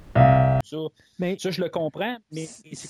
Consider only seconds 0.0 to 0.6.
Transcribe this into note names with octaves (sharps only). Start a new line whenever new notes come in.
C2 F5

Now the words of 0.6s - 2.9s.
ça. Mais, ça, je le comprends, mais c'est